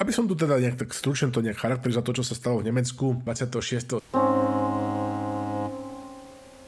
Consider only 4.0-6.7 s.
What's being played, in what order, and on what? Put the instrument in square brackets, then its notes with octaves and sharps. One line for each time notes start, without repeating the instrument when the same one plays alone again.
[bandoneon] G#2 [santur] C4 C#4